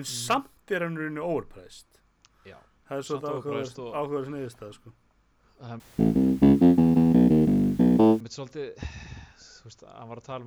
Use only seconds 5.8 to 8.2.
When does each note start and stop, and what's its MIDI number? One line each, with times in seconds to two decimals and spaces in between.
5.98 6.10 33
6.15 6.32 36
6.42 6.53 37
6.61 6.71 41
6.77 6.93 40
6.96 7.11 40
7.14 7.25 35
7.30 7.45 39
7.46 7.71 31
7.79 7.95 35
7.99 8.12 45